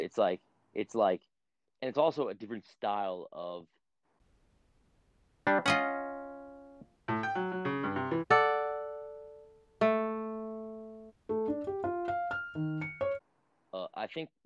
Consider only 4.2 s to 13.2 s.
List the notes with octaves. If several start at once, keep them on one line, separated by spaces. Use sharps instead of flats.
G3 D4
C#4 F4 D#5 F#5
A2
G5
F#3
F#3
C#3
G2
C3
E3
A4 D5 F#5
A3
A3
D4
G4
F4
F5
F6
D#3
C#7
C#5